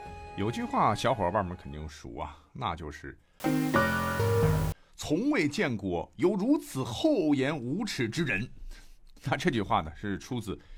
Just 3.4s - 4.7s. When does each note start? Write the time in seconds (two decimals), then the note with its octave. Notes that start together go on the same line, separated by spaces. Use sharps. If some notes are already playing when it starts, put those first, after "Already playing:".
3.44 D#3 C4
3.74 F1 C#5 D6 F6 F#6 A#6
4.19 G#2 A#4
4.42 G1 F2 D#3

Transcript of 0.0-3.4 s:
有句话，小伙伴们肯定熟啊，那就是